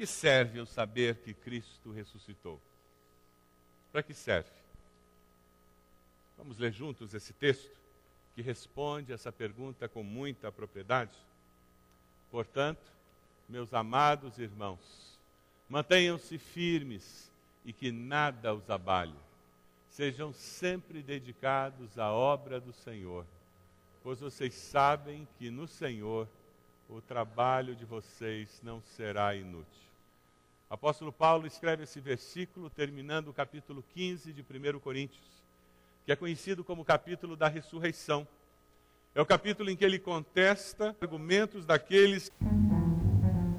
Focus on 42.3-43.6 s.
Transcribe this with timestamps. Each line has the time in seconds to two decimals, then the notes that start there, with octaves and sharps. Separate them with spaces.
42.41 F#1 C#3 G#3
42.68 F1 E3 F3
43.01 G#1 F#2
43.23 F#3
43.34 F3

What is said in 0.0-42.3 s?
serve eu saber que Cristo ressuscitou? Para que serve? Vamos ler juntos esse texto que responde essa pergunta com muita propriedade? Portanto, meus amados irmãos, mantenham-se firmes e que nada os abale. Sejam sempre dedicados à obra do Senhor, pois vocês sabem que no Senhor o trabalho de vocês não será inútil. Apóstolo Paulo escreve esse versículo terminando o capítulo 15 de 1 Coríntios, que é conhecido como o capítulo da ressurreição. É o capítulo em que ele contesta argumentos daqueles